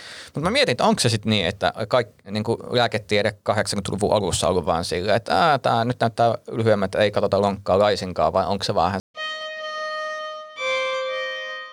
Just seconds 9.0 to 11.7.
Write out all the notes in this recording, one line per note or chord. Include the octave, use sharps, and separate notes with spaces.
D#5
D#5
C5 D6
D#5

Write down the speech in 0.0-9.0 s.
Mutta mä mietin, että onko se sitten niin, että kaikki, niinku lääketiede 80-luvun alussa ollut vaan silleen, että tämä nyt näyttää lyhyemmät, ei katsota lonkkaa laisinkaan, vai onko se ihan